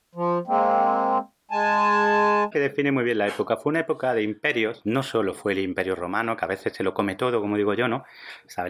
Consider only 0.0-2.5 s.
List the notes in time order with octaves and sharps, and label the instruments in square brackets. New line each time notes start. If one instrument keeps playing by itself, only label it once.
[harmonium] F3
G#3 A#3 C4
G#3 G#5 A5